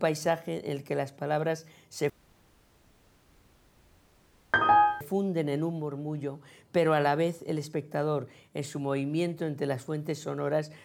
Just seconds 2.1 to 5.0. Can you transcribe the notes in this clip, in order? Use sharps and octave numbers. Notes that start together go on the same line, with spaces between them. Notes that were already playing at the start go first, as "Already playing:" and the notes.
G6
D#6
G#5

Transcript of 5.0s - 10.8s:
funden en un murmullo, pero a la vez el espectador, en su movimiento entre las fuentes sonoras,